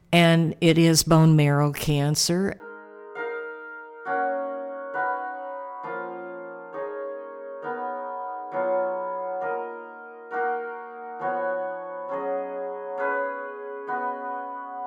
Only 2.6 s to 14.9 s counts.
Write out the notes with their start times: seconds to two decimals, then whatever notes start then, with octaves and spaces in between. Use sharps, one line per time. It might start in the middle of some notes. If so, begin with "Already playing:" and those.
Already playing: G#3 D#4 A#4
3.15 D#4 A#4 F5
4.05 A#3 C#4 F#4
4.94 D#4 F#4 B4 F5
5.83 F3 A#3 F4
6.73 D#4 G#4 C#5
7.62 B3 D#4 A#4
8.52 F#3 B3 F4
9.41 A#3 F4 A#4 D#5
10.31 A#3 D#4 F#4 A#4
11.19 F3 B3 F#4 C#5
12.09 F#3 C#4 G#4 D#5
12.98 C#4 G#4 B4
13.87 B3 F#4 B4 D#5